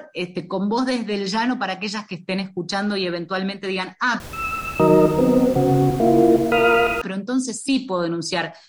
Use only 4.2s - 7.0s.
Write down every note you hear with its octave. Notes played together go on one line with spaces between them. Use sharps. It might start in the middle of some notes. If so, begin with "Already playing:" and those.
E6
D#3 F#3 A#4 D#5
B3 C4
C#3 F#4
A#3 E4 F4
A#4 F5 B5 D#6 F6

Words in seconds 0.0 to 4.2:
este, con vos desde el llano para aquellas que estén escuchando y eventualmente digan, ah,